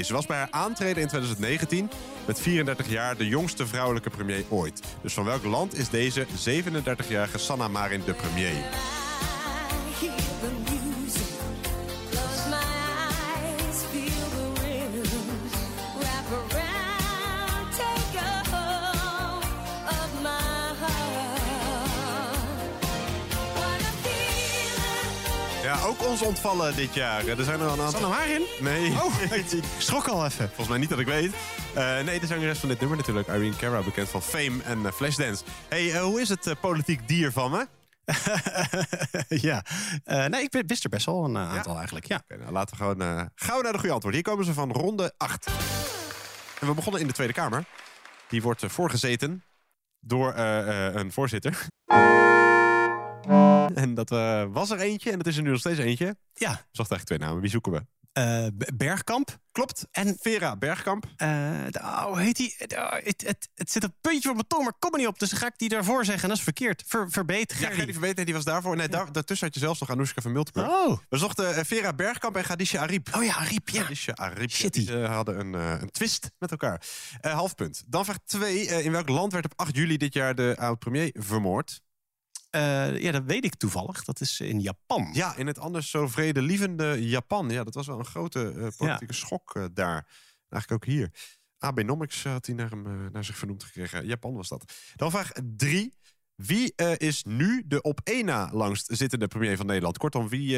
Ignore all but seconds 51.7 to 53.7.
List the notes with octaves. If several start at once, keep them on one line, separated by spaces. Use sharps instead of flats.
A#2 G#3 F4 A#4 G#5
D3 G3